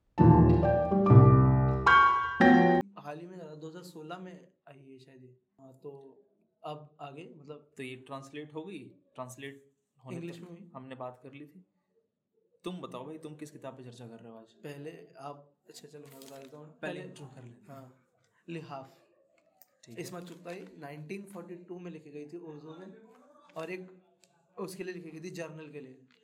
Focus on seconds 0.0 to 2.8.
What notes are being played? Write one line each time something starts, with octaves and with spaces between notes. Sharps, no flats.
D#1 D#2 E3 F3 A5
D5 G5
G3
C2 D6
B5 C#6 F6 G6
F3 B3 F#4 C#5 G5 A#6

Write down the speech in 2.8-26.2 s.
हाल ही में ज़्यादा 2016 में आई है शायद ये। हाँ तो अब आगे मतलब तो ये ट्रांसलेट हो गई? ट्रांसलेट होने इंग्लिश में हमने बात कर ली थी। तुम बताओ भाई तुम किस किताब पे चर्चा कर रहे हो आज? पहले आप अच्छा चलो मैं बता देता हूँ। पहले intro कर लेते हाँ। लिहाफ। ठीक इसमत चुगताई 1942 में लिखी गई थी उर्दू में और एक उसके लिए लिखी गई थी जर्नल के लिए।